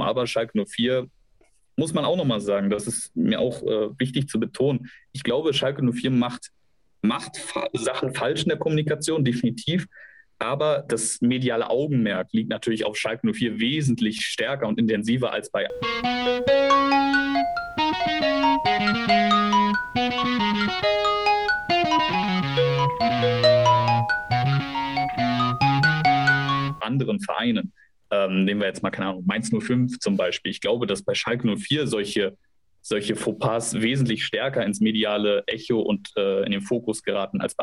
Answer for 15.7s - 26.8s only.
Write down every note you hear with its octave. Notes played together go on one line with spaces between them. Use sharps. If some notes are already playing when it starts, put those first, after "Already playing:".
Already playing: B4
A#3 C#6
B3 F#5
B4
C#4 C#5
C#6
G#5
F#6
F5
F6
D#4 A#5
F#4
F5
D#4
C#4 D#5
A#5
G#3 F#5
G#3
F6
A#3
G#3 F5
D#6
B5
F#6
B3 F#5
B3
C#6
B3
G#3 A#5
G#3
F6
F#4
G#4 D#5
D#6
G#5
F#6
F4 F5
D#4
B5
D#4
F3
F#3 G#5
G#3
F#3
D#6
C#3
B4
B5
A#2 F5
B2
A#2 B4
D#5
B5
G#5
F#6
B2 F#5
C#3
F6
C#3
A#5
F#5
B2 F5
D#6
C#3 G#5
D#3 F#6
C#3 F#5
F#6
C#6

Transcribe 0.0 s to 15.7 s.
Aber Schalke 04 muss man auch nochmal sagen, das ist mir auch äh, wichtig zu betonen. Ich glaube, Schalke 04 macht, macht fa Sachen falsch in der Kommunikation, definitiv. Aber das mediale Augenmerk liegt natürlich auf Schalke 04 wesentlich stärker und intensiver als bei